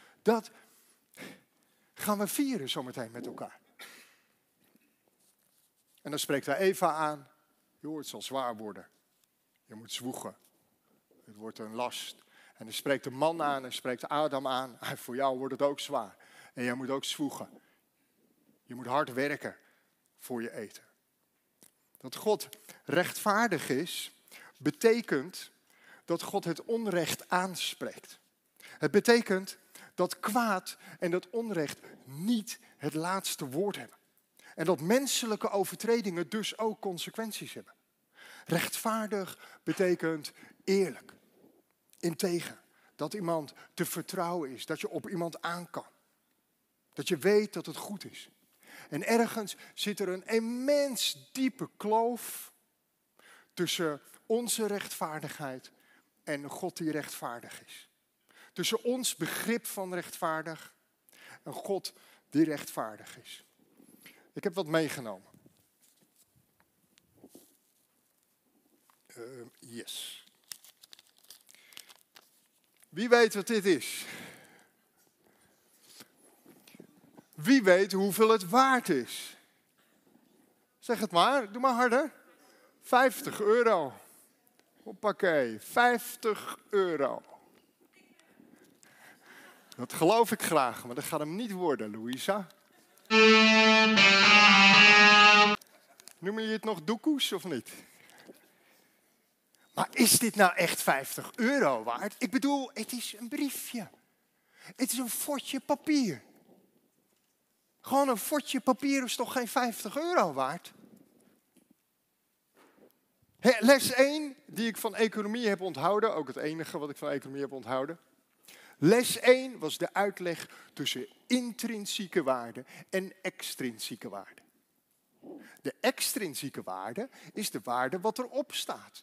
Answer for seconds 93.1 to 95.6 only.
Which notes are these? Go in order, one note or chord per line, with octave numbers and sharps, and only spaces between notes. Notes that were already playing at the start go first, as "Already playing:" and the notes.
Already playing: A3
G3
G#3
G3
G#3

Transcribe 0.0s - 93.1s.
Dat gaan we vieren zometeen met elkaar. En dan spreekt hij Eva aan. Joh, het zal zwaar worden. Je moet zwoegen. Het wordt een last. En dan spreekt de man aan en spreekt Adam aan. Voor jou wordt het ook zwaar. En jij moet ook zwoegen. Je moet hard werken voor je eten. Dat God rechtvaardig is, betekent dat God het onrecht aanspreekt. Het betekent dat kwaad en dat onrecht niet het laatste woord hebben. En dat menselijke overtredingen dus ook consequenties hebben. Rechtvaardig betekent eerlijk, integer. Dat iemand te vertrouwen is, dat je op iemand aan kan. Dat je weet dat het goed is. En ergens zit er een immens diepe kloof tussen onze rechtvaardigheid en God die rechtvaardig is. Tussen ons begrip van rechtvaardig en God die rechtvaardig is. Ik heb wat meegenomen. Uh, yes. Wie weet wat dit is? Wie weet hoeveel het waard is? Zeg het maar, doe maar harder. 50 euro. Hoppakee, 50 euro. Dat geloof ik graag, maar dat gaat hem niet worden, Louisa.